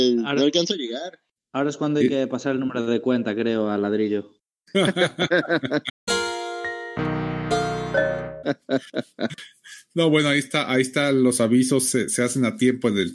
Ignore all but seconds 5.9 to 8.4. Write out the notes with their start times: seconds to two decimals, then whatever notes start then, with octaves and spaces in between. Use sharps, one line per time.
6.08 F4 G#4 A#4
6.65 A#6
6.97 B1 D#3
7.51 F4 A4
7.94 C#5 D#5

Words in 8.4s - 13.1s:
No, bueno, ahí está, ahí están los avisos, se, se hacen a tiempo en el